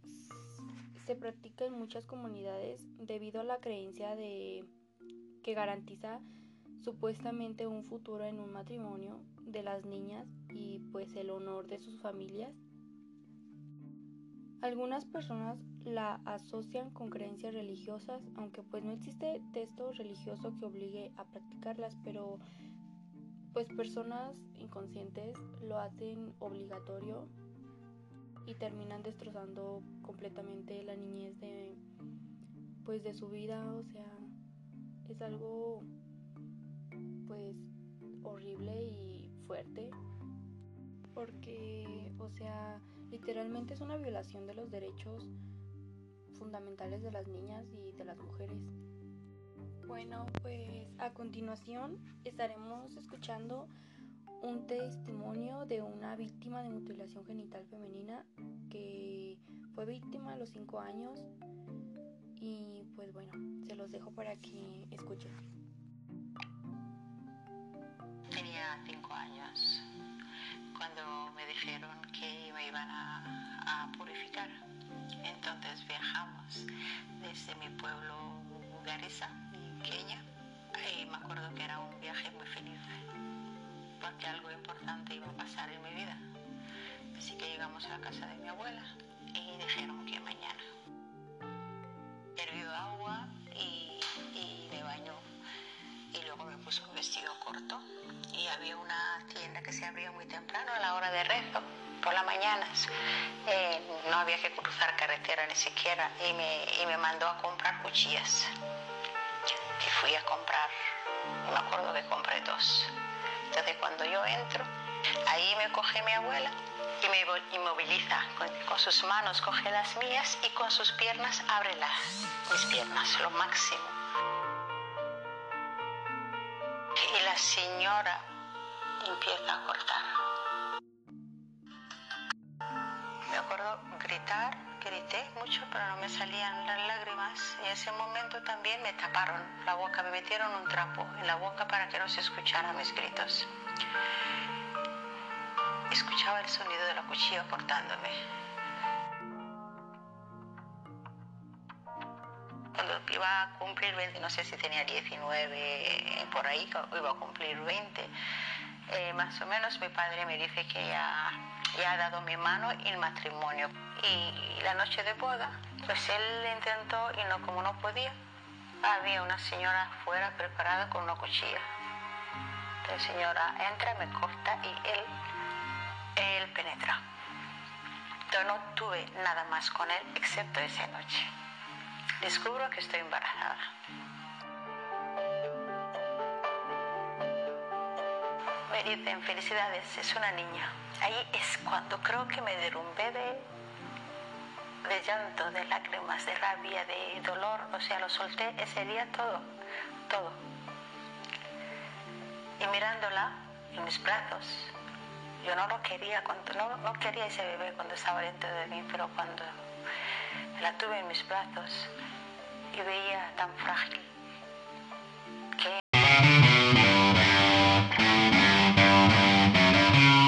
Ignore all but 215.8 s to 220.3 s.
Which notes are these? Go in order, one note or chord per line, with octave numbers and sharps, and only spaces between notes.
B2
C#3
D3
B2
A2
G2
F#2
G2
A2
F#2
G2
G2
A2
G2
F#2
G2
C#3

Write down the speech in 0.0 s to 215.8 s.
se practica en muchas comunidades debido a la creencia de que garantiza supuestamente un futuro en un matrimonio de las niñas y pues el honor de sus familias. Algunas personas la asocian con creencias religiosas, aunque pues no existe texto religioso que obligue a practicarlas, pero pues personas inconscientes lo hacen obligatorio y terminan destrozando completamente la niñez de pues de su vida, o sea, es algo pues horrible y fuerte porque, o sea, literalmente es una violación de los derechos fundamentales de las niñas y de las mujeres. Bueno, pues a continuación estaremos escuchando un testimonio de una víctima de mutilación genital femenina que fue víctima a los 5 años y pues bueno, se los dejo para que escuchen. Tenía 5 años cuando me dijeron que me iban a, purificar. Entonces viajamos desde mi pueblo en Kenia, y me acuerdo que era un viaje muy feliz, porque algo importante iba a pasar en mi vida. Así que llegamos a la casa de mi abuela y dijeron que mañana. Hervió agua y, y me bañó y luego me puso un vestido corto y había una tienda que se abría muy temprano a la hora de rezo, por las mañanas. Eh, no había que cruzar carretera ni siquiera y me, y me mandó a comprar cuchillas. Y fui a comprar, me acuerdo que compré dos. Entonces cuando yo entro, ahí me coge mi abuela y me inmoviliza. Con, con, sus manos coge las mías y con sus piernas abre las, mis piernas, lo máximo. Y la señora empieza a cortar. Me acuerdo gritar, grité mucho, pero no me salían las lágrimas. Y en ese momento también me taparon la boca, me metieron un trapo en la boca para que no se escucharan mis gritos. Escuchaba el sonido de la cuchilla cortándome. Cuando iba a cumplir 20, no sé si tenía 19 por ahí, iba a cumplir 20, eh, más o menos mi padre me dice que ya, ya ha dado mi mano en matrimonio. Y la noche de boda, pues él intentó y no como no podía, había una señora afuera preparada con una cuchilla. La señora entra, me corta y él, él penetra. Yo no tuve nada más con él excepto esa noche. Descubro que estoy embarazada. me dicen felicidades, es una niña. Ahí es cuando creo que me derrumbé de, de llanto, de lágrimas, de rabia, de dolor. O sea, lo solté ese día todo, todo. Y mirándola en mis brazos, yo no lo quería, cuando, no, no quería ese bebé cuando estaba dentro de mí, pero cuando la tuve en mis brazos y veía tan frágil que